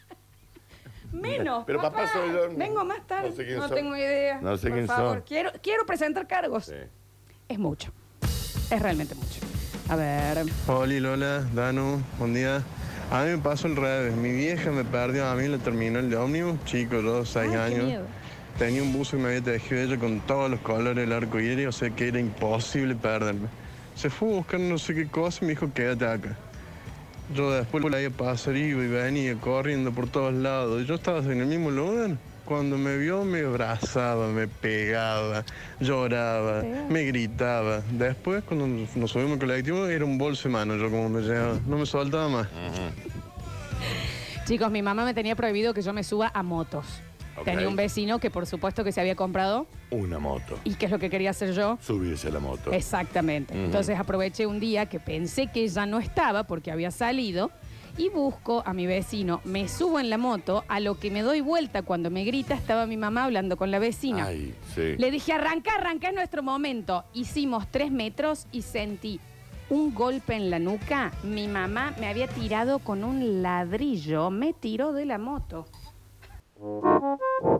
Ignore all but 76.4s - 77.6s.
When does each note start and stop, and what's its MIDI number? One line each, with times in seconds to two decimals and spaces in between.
76.57 76.79 44
76.83 76.97 42
76.83 76.97 50
76.83 76.97 56
76.83 76.97 63
76.83 76.97 65
76.83 76.97 66
77.01 77.14 61
77.21 77.38 72
77.42 77.55 40
77.42 77.55 45
77.42 77.55 48
77.42 77.55 51
77.42 77.55 53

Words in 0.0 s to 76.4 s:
Menos. Pero papá soy yo. Vengo más tarde. No No, sé quién soy. tengo idea. No sé Por quién favor, soy. Quiero, quiero presentar cargos. Sí. Es mucho. Es realmente mucho. A ver. Hola Lola, Danu, buen día. A mí me pasó al revés. Mi vieja me perdió a mí en la terminal de ómnibus, chico, yo, seis Ay, qué años. miedo. Tenía un buzo que me había tejido ella con todos los colores del arco iris, o sea que era imposible perderme. Se fue a buscar no sé qué cosa y me dijo, quédate acá. Yo después la iba a pasar, iba y venía corriendo por todos lados. Yo estaba en el mismo lugar. Cuando me vio, me abrazaba, me pegaba, lloraba, me gritaba. Después, cuando nos subimos al colectivo, era un bolso de mano, yo como me llevaba. No me soltaba más. Chicos, mi mamá me tenía prohibido que yo me suba a motos. Tenía un vecino que por supuesto que se había comprado Una moto. y que es lo que quería hacer yo. Subirse a la moto. Exactamente. Entonces aproveché un día que pensé que ella no estaba porque había salido y busco a mi vecino, me subo en la moto, a lo que me doy vuelta cuando me grita estaba mi mamá hablando con la vecina. Ay, sí. Le dije, arranca, arranca, es nuestro momento. Hicimos tres metros y sentí un golpe en la nuca. Mi mamá me había tirado con un ladrillo, me tiró de la moto.